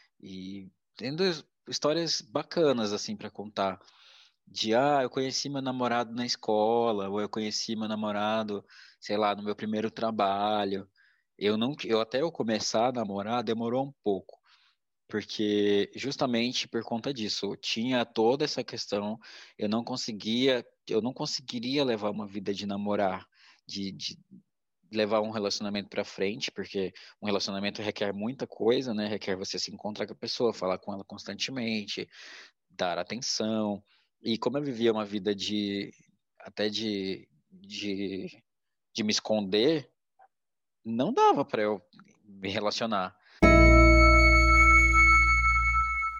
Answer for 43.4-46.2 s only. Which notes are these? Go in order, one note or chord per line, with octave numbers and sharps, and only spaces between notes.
A#1 E4 D#5 E6 C#7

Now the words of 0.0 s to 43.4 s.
e tendo histórias bacanas, assim, para contar. De, ah, eu conheci meu namorado na escola, ou eu conheci meu namorado, sei lá, no meu primeiro trabalho. Eu não, eu até eu começar a namorar demorou um pouco porque justamente por conta disso, tinha toda essa questão, eu não conseguia, eu não conseguiria levar uma vida de namorar, de, de levar um relacionamento para frente, porque um relacionamento requer muita coisa, né? Requer você se encontrar com a pessoa, falar com ela constantemente, dar atenção. E como eu vivia uma vida de até de, de, de me esconder, não dava para eu me relacionar.